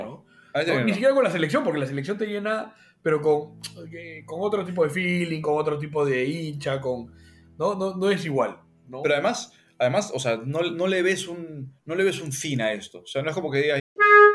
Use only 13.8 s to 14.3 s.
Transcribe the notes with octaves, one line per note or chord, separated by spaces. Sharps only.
G#4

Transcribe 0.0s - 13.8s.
¿no? A este No, ni siquiera con la selección, porque la selección te llena, pero con, eh, con otro tipo de feeling, con otro tipo de hincha, con. No, no, no es igual. ¿no? Pero además, además, o sea, no, no le ves un, no le ves un fin a esto. O sea, no es como que digas